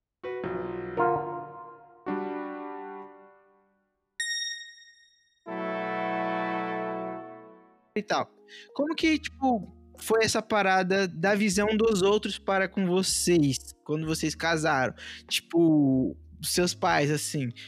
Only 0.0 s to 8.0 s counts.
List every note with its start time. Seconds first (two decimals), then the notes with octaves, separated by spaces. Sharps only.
0.24 F#4 B4
0.44 B1 F3 F#3
0.97 D3 F4 A#4
2.06 G3 D4 F#4
4.20 A#6
5.48 B2 F#3 A3 E4 F#4 A4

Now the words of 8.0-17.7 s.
e tal. Como que, tipo, foi essa parada da visão dos outros para com vocês, quando vocês casaram? Tipo, seus pais, assim,